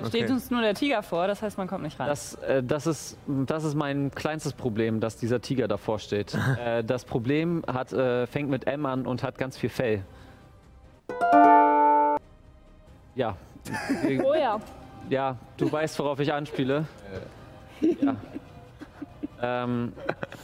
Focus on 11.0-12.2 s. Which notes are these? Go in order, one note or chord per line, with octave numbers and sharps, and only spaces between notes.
B4
F5
D4
A4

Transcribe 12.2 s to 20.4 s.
Ja. Oh ja. Ja, du weißt, worauf ich anspiele. Ja. Ähm,